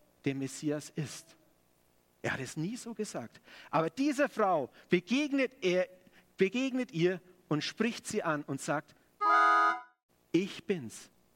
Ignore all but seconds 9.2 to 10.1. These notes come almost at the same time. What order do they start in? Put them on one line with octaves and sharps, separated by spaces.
G#4 E4 F5 F#5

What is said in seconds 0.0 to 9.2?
der Messias ist. Er hat es nie so gesagt. Aber dieser Frau begegnet er, begegnet ihr und spricht sie an und sagt,